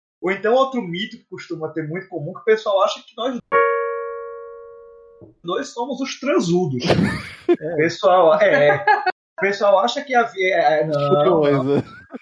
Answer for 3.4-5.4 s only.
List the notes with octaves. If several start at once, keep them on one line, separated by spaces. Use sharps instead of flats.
A#4 C#5